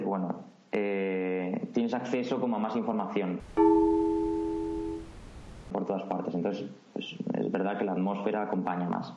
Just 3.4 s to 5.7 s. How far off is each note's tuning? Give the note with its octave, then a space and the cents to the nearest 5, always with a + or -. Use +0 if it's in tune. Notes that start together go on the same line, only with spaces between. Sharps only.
E4 -10 G#4 +0 A5 +0